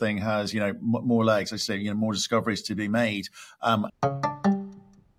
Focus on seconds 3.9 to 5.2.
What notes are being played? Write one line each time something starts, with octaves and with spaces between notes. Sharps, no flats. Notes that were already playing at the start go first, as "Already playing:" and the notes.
C#3
D4
G3